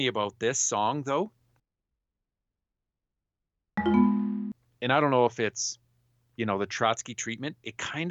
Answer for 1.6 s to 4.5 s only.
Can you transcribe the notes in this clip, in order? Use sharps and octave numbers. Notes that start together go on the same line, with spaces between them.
G#3
F4
B3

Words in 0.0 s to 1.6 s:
me about this song, though,